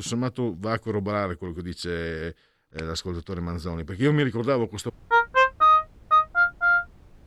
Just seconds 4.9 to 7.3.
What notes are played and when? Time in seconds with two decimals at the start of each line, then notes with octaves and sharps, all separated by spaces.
5.12 A#4
5.36 C5
5.61 D#5
6.11 D#5
6.36 F5
6.62 F5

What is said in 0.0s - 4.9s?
sommato va a corroborare quello che dice eh, l'ascoltatore Manzoni, perché io mi ricordavo questo